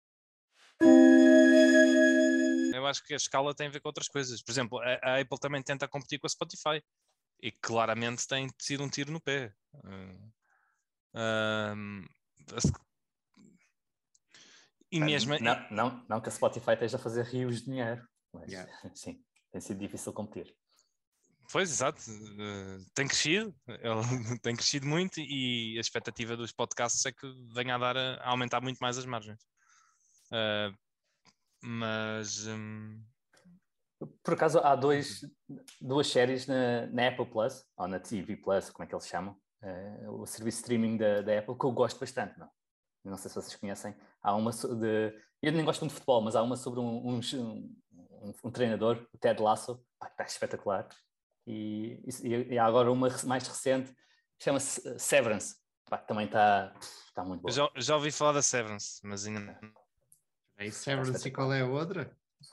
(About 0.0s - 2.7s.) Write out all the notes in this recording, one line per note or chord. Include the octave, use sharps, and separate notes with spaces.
C4 E4 D#5 G#6